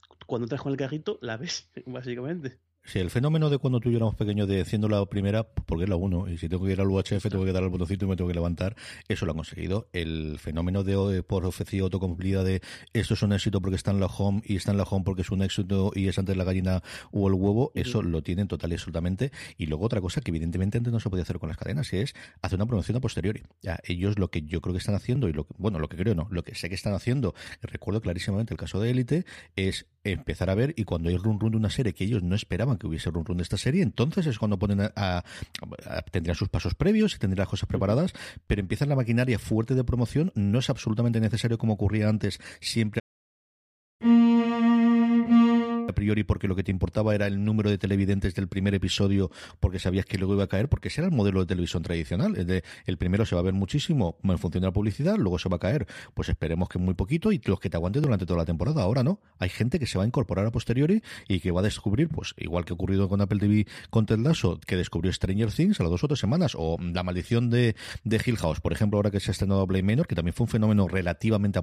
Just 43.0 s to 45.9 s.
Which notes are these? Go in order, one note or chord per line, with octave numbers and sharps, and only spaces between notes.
A#3
A#3